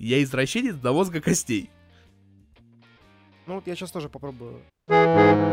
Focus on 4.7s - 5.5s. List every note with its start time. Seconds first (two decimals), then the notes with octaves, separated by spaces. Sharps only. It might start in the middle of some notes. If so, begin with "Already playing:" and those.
4.90 E3 G#4
5.14 G#2 G#4
5.38 E3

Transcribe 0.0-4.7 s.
Я извращенец до мозга костей. Ну, вот я сейчас тоже попробую.